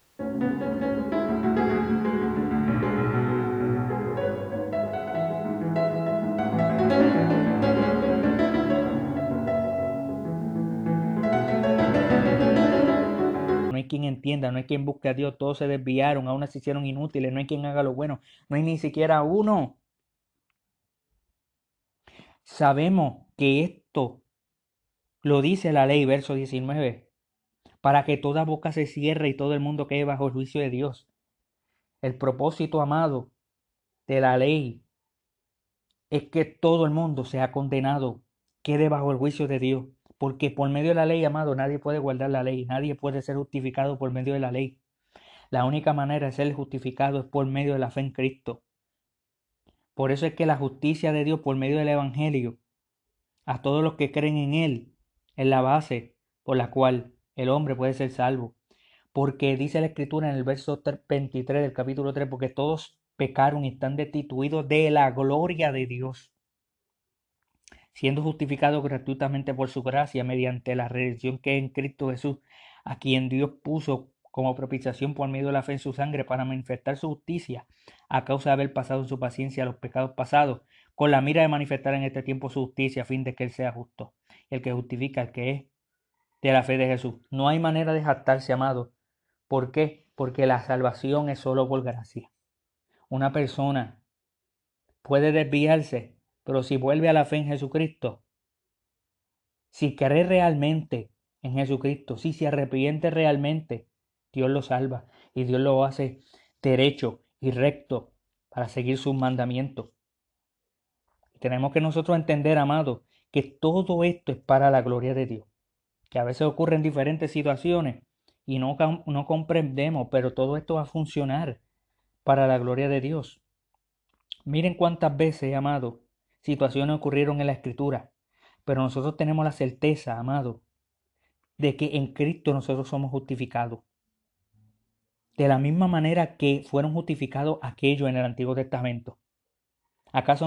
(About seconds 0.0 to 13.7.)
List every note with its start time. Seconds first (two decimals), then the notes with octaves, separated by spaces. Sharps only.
0.19 D2 C#4
0.34 C#3
0.41 B3
0.51 G#3
0.61 C#4
0.65 D2
0.81 D2 C#4
0.97 G#3
1.12 G#3 E4
1.28 D2
1.43 D2 F#4
1.57 D2 G#4
1.69 F#4
1.75 D2
1.89 D2
2.05 G#3
2.21 D2
2.36 D3
2.51 D2
2.68 B1
2.82 G#3
2.98 B1
3.13 B2
3.29 G#3
3.44 B2
3.60 B1
3.76 B2
3.90 G#3 G#4
4.06 G#1
4.17 C#5
4.21 G#1 B4
4.37 G#1
4.52 G#2 C#5
4.67 G#1
4.73 E5
4.83 G#3
4.93 F#5
4.98 G#1
5.07 F#5
5.14 E3 E5
5.30 G#3
5.45 G#2
5.61 E3
5.76 G#3 E5
5.91 E3
6.06 G#3 E5
6.22 G#2
6.38 A1 F#5
6.53 E3
6.59 E5
6.69 A1
6.79 F#4
6.85 A1
6.90 C#4
6.99 G#2 D4
7.15 E3
7.30 A3 D4
7.46 A1
7.62 D2 C#4
7.77 G#3
7.82 C#4
7.92 D2
8.02 C#4
8.08 D2
8.23 D2 D4
8.39 D3 E4
8.54 D2 E4
8.70 D3 C#5
8.86 F#1
9.01 C#3
9.16 C#3 E5
9.31 F#1
9.46 F#1 E5
9.63 F#2
9.79 F#1
9.94 C#3
10.09 G#3
10.25 E3
10.40 A2
10.55 E3
10.71 A2
10.86 E3
11.02 A2
11.16 G#3
11.23 E5
11.32 B2 F#5
11.48 A3 E5
11.63 A3 C#5
11.78 C#2 E4
11.94 C#2 D4
12.09 C#2 B3
12.25 B2 C#4
12.40 A3 C#4
12.56 D3 E4
12.64 D4
12.71 F#2 C#4
12.79 D4
12.87 G#3 E4
13.02 G#3
13.18 D3 F#4
13.34 F#2
13.48 G#3 F#4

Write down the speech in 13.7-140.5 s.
no hay quien entienda, no hay quien busque a Dios. Todos se desviaron, aún se hicieron inútiles, no hay quien haga lo bueno, no hay ni siquiera uno. Sabemos que esto lo dice la ley, verso 19, para que toda boca se cierre y todo el mundo quede bajo el juicio de Dios. El propósito, amado, de la ley es que todo el mundo sea condenado quede bajo el juicio de Dios. Porque por medio de la ley, amado, nadie puede guardar la ley, nadie puede ser justificado por medio de la ley. La única manera de ser justificado es por medio de la fe en Cristo. Por eso es que la justicia de Dios por medio del Evangelio, a todos los que creen en Él, es la base por la cual el hombre puede ser salvo. Porque dice la Escritura en el verso 23 del capítulo 3, porque todos pecaron y están destituidos de la gloria de Dios siendo justificado gratuitamente por su gracia mediante la redención que en Cristo Jesús, a quien Dios puso como propiciación por medio de la fe en su sangre para manifestar su justicia a causa de haber pasado en su paciencia los pecados pasados, con la mira de manifestar en este tiempo su justicia a fin de que Él sea justo, el que justifica, el que es de la fe de Jesús. No hay manera de jactarse, amado, ¿Por qué? Porque la salvación es solo por gracia. Una persona puede desviarse, pero si vuelve a la fe en Jesucristo, si cree realmente en Jesucristo, si se arrepiente realmente, Dios lo salva y Dios lo hace derecho y recto para seguir sus mandamientos. Tenemos que nosotros entender, amado, que todo esto es para la gloria de Dios. Que a veces ocurren diferentes situaciones y no, no comprendemos, pero todo esto va a funcionar para la gloria de Dios. Miren cuántas veces, amado, situaciones ocurrieron en la Escritura, pero nosotros tenemos la certeza, amado, de que en Cristo nosotros somos justificados. De la misma manera que fueron justificados aquellos en el Antiguo Testamento. ¿Acaso